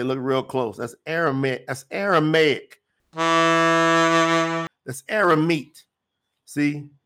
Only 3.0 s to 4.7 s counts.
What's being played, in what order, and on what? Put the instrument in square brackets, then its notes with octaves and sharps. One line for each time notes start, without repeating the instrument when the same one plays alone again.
[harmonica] E3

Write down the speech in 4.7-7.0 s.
That's Aramite. See,